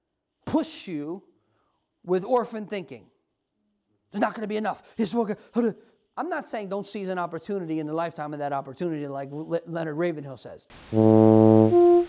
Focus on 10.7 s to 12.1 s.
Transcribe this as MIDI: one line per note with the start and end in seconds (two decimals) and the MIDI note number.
10.93 11.66 45
11.71 11.99 65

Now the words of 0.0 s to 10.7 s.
push you with orphan thinking. There's not going to be enough. I'm not saying don't seize an opportunity in the lifetime of that opportunity, like Leonard Ravenhill says.